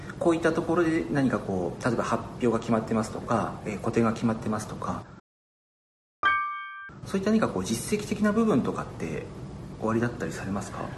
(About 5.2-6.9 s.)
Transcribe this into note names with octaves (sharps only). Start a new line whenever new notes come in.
D6 G6 C#7